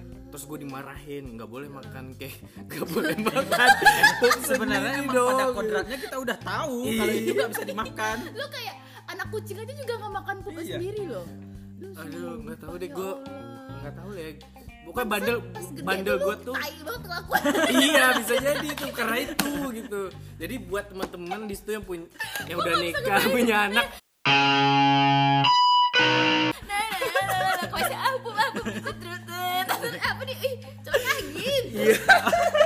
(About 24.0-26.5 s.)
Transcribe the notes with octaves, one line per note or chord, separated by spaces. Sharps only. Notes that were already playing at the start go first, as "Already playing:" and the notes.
C#3
B5
D#4 B4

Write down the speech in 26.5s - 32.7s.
nah nah nah nah nah kau sih aku aku terus terus apa nih? Ih coba lagi iya.